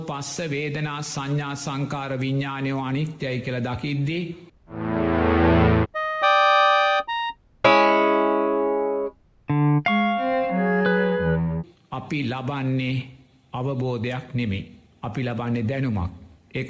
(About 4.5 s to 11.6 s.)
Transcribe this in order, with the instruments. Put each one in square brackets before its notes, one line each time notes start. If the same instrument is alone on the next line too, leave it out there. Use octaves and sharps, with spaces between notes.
[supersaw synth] E2 A2
[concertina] D#5
D5 G5 D6 D#6
A#5
[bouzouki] G#3 C#4 E4
[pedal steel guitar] D3
[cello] G#3 [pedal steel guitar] F5 C#6
[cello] C4
F#3 G#4
[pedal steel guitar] B4
[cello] E2